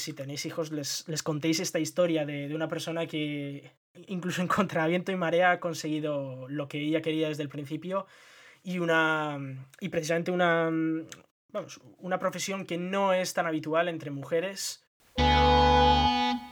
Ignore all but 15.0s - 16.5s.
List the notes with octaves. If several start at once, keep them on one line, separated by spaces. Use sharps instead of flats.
D2 B3 B4 G#5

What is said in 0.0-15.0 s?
si tenéis hijos les, les contéis esta historia de, de, una persona que incluso en contraviento y marea ha conseguido lo que ella quería desde el principio y una y precisamente una vamos, una profesión que no es tan habitual entre mujeres